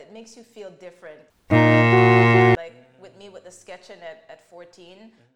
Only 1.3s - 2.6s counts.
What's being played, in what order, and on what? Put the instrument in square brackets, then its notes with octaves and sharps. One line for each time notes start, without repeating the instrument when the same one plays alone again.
[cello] A#2 [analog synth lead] D#4
[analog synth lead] F#4
F#4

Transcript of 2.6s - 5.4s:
Like mm. with me, with the sketching at, at 14, mm.